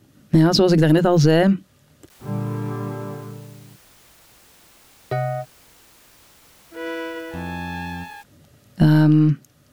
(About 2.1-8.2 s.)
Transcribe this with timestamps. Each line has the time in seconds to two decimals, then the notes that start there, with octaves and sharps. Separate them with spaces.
2.20 A#2 D3 G3
5.11 C3 D#5 F#5
6.74 E4 B4
7.34 F2 G#5 A5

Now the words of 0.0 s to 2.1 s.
ja, zoals ik daarnet al zei,